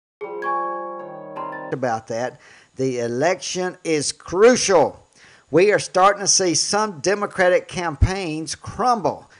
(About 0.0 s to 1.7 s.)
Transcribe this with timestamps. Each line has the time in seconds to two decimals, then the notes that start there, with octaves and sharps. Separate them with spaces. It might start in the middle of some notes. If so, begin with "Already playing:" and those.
0.21 F3 G3 G#4
0.42 G#5 C#6 G#6
0.99 D#3 C#5
1.36 C3 G3 A5 A#5 C6
1.52 A6